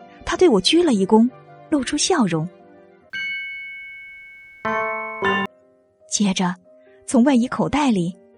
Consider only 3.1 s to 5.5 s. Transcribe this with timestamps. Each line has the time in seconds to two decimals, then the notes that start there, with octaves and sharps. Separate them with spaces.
3.13 G6 C#7 F#7
4.65 A3 C6 C#7
5.22 G3 B5 C6 A6 F7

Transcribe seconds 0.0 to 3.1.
他对我鞠了一躬，露出笑容。